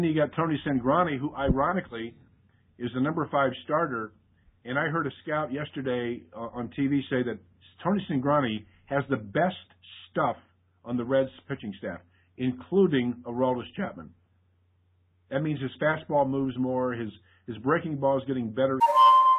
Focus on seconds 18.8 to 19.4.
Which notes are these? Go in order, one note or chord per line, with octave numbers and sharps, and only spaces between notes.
A#5
D5
C6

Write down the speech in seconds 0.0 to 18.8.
you got Tony Cingrani, who ironically is the number five starter. And I heard a scout yesterday uh, on TV say that Tony Cingrani has the best stuff on the Reds pitching staff, including Aroldis Chapman. That means his fastball moves more, his his breaking ball is getting better